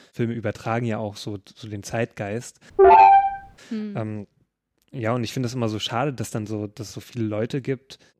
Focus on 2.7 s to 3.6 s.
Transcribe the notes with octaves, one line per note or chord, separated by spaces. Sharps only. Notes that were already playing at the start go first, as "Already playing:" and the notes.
G4
F5
A5
G5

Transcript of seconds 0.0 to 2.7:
Filme übertragen ja auch so so den Zeitgeist.